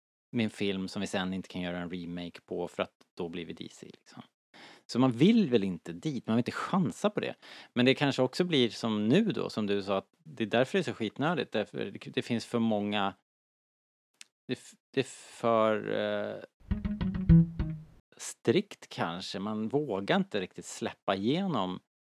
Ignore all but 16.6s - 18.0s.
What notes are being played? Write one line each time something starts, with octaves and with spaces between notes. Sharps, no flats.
G#3
G#3
F#3
F#3
E3
D#3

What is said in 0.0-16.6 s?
med en film som vi sen inte kan göra en remake på för att då blir vi DC liksom. Så man vill väl inte dit, man vill inte chansa på det. Men det kanske också blir som nu då, som du sa, att det är därför det är så skitnödigt, därför det, finns för många det, det är för eh,